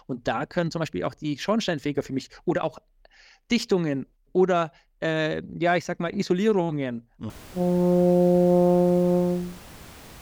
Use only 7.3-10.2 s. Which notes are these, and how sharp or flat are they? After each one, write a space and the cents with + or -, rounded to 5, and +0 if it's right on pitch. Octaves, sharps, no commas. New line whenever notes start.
F3 +30